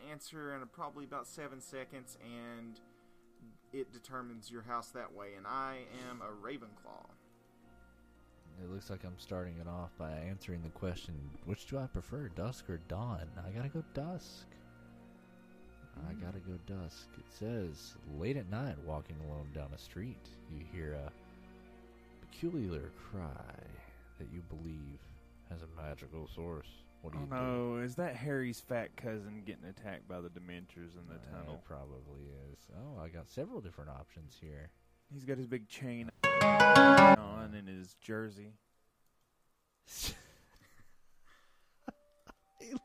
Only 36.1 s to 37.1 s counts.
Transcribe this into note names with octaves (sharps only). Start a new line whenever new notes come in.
C#5
G#3
B4
C#4
G3